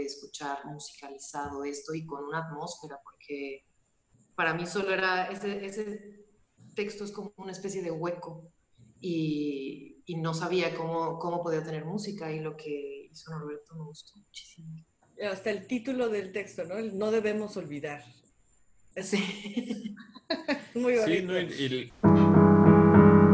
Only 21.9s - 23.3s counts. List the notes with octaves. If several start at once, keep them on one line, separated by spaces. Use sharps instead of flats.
G2 E3 G#3
G2 E3 G#3
G2 E3 G#3
G2 E3 G#3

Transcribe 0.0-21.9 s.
escuchar musicalizado esto y con una atmósfera, porque para mí solo era ese, ese texto es como una especie de hueco y, y, no sabía cómo, cómo podía tener música y lo que hizo Norberto me gustó muchísimo. Hasta el título del texto, ¿no? El no debemos olvidar. Sí. Muy bonito. Sí, no, y,